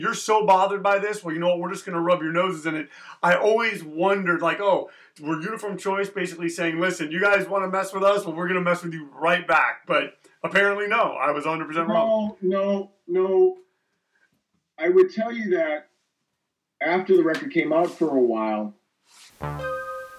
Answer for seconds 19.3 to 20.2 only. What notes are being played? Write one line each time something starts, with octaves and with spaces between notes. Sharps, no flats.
D2 D3
C5 D#6 G6